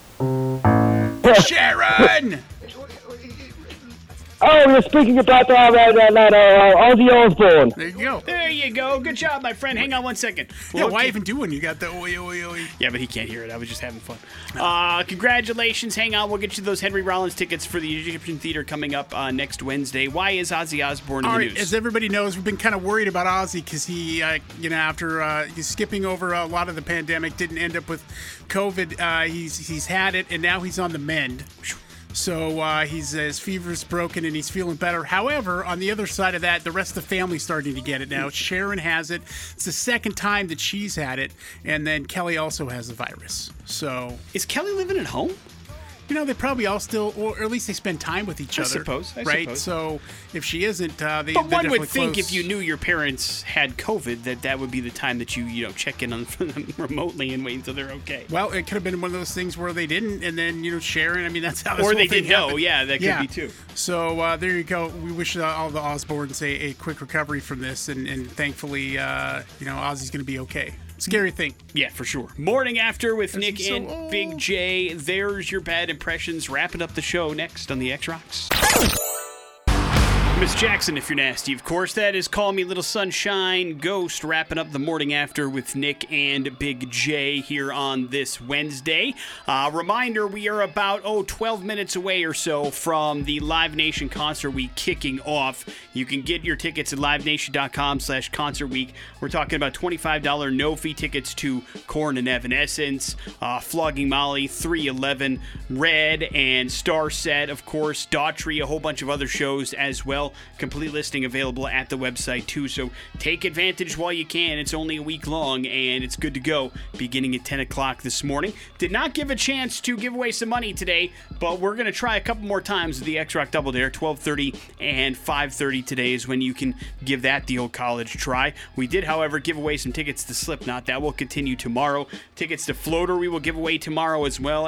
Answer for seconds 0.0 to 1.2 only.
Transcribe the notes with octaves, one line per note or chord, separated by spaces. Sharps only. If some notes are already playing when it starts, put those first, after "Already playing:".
C3
A1